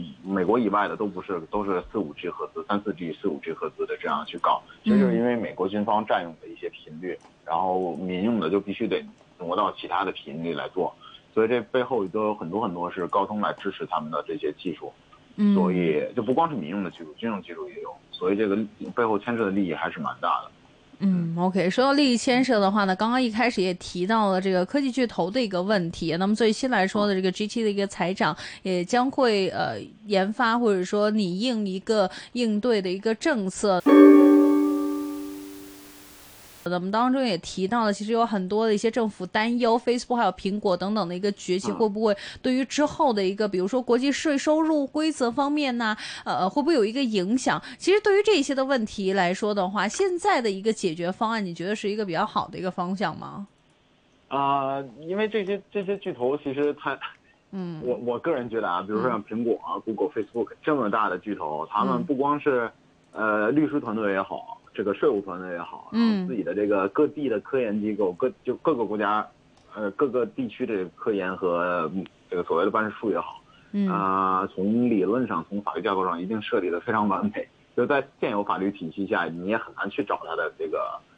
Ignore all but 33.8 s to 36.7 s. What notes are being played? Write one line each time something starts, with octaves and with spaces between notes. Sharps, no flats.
D4 G4 C#5